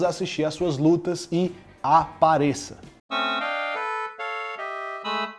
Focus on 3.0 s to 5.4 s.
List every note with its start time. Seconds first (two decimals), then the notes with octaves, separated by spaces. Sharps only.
3.11 A3 C4 C#4 C#6 D#6 E6
3.40 D4 D#5 F5 G5
3.75 A4 B4
4.19 A4 C#5 F5
4.58 G4 D#5 E5
5.04 G#3 A3 E5 B5 D#6 E6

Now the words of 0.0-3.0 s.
a assistir às suas lutas e apareça.